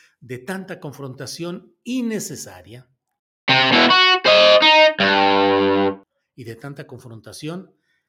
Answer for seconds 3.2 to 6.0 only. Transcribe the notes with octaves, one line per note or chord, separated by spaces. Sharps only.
C3
B2 E4
F#4
C5 D#5
D#4
G2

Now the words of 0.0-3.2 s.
de tanta confrontación innecesaria